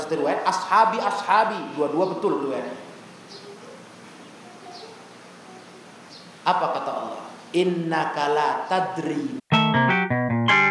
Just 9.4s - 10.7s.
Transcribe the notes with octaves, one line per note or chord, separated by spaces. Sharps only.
D#3 A3 E5
C3 A#3
F#3 F#4 G4
B2
A#2
D3 G3 G#4 C6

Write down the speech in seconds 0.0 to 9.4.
satu riwayat, ashabi, ashabi. Dua-dua betul riwayat. Apa kata Allah? Inna kala tadri